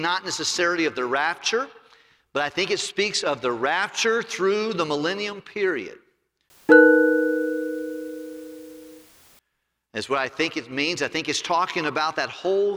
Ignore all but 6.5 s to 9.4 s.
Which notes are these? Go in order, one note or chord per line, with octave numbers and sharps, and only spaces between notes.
D#4 A#4 B4 F#6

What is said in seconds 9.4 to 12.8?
Is what I think it means. I think it's talking about that whole